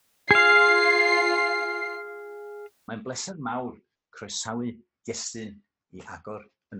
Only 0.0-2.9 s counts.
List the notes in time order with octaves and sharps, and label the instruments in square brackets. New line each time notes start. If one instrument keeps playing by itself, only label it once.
[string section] F4 C7 [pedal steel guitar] G#4 F5